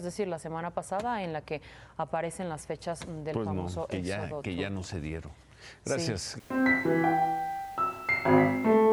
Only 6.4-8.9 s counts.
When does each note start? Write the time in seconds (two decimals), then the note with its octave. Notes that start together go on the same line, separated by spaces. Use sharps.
6.50 C4
6.66 B6
6.85 E3
7.04 G5
7.78 E6
8.09 C7
8.25 G#1
8.38 B6
8.64 A3